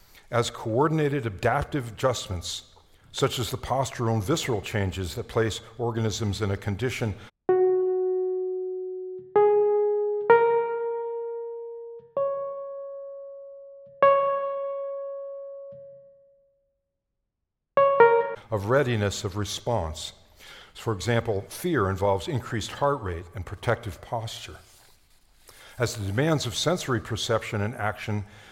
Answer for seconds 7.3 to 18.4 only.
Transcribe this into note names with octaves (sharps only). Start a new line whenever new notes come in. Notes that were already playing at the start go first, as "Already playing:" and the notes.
F#4
G#4
A#4
C#5
C#5
C#5
A#4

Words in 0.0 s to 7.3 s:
as coordinated adaptive adjustments, such as the postural and visceral changes that place organisms in a condition